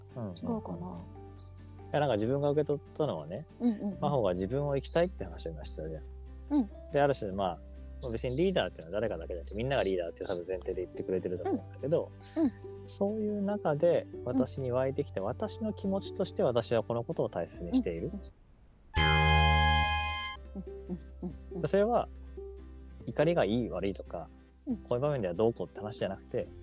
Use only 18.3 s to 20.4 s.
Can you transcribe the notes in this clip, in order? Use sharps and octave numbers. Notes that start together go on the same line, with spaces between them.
D#2 G#5 C6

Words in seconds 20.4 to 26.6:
うん。うん。うん。それは怒りがいい悪いとか、うん。こういう場面ではどうこうって話じゃなくて